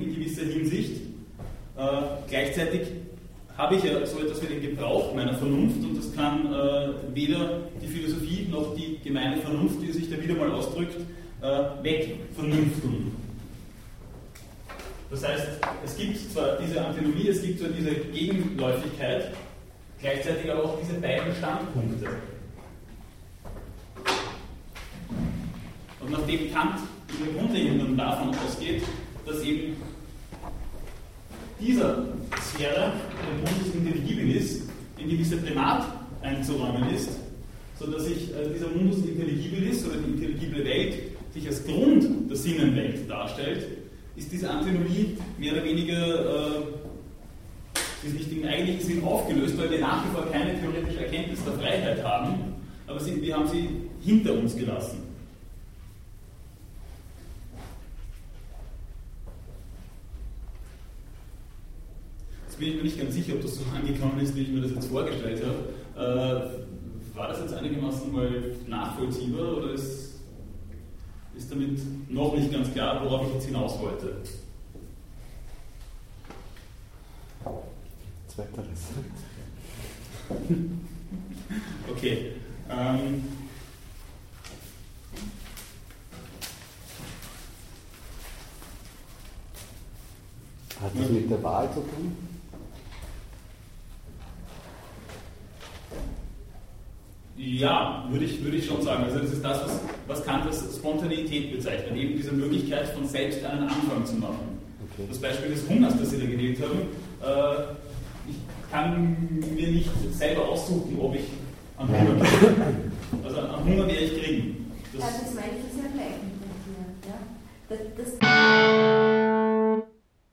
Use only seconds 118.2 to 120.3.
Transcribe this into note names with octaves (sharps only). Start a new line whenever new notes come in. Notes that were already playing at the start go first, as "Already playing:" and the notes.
A3 F#5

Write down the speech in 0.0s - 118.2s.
in gewisser Hinsicht, äh, gleichzeitig habe ich ja so etwas wie den Gebrauch meiner Vernunft und das kann äh, weder die Philosophie noch die gemeine Vernunft, die sich da wieder mal ausdrückt, äh, wegvernünfteln. Das heißt, es gibt zwar diese Antinomie, es gibt zwar diese Gegenläufigkeit, gleichzeitig aber auch diese beiden Standpunkte. Und nachdem Kant in der Grundlegung davon ausgeht, dass eben dieser Sphäre, der Mundus Intelligibilis, ein gewisser Primat einzuräumen ist, sodass sich äh, dieser Mundus Intelligibilis oder die intelligible Welt sich als Grund der Sinnenwelt darstellt, ist diese Antinomie mehr oder weniger äh, ist nicht im eigentlichen Sinn aufgelöst, weil wir nach wie vor keine theoretische Erkenntnis der Freiheit haben, aber sie, wir haben sie hinter uns gelassen. Bin ich mir nicht ganz sicher, ob das so angekommen ist, wie ich mir das jetzt vorgestellt habe. Äh, war das jetzt einigermaßen mal nachvollziehbar oder ist, ist damit noch nicht ganz klar, worauf ich jetzt hinaus wollte? Zweiteres. okay. Ähm, Hat das mit der Wahl zu tun? Ja, würde ich, würde ich schon sagen. Also das ist das, was, was Kant als Spontaneität bezeichnet, eben diese Möglichkeit von selbst einen Anfang zu machen. Okay. Das Beispiel des Hungers, das Sie da gewählt haben, äh, ich kann mir nicht selber aussuchen, ob ich an Hunger kriege. Also an Hunger werde ich kriegen. Das, ja, das meine ich ja gleich mit dem Tier. Ja? Das, das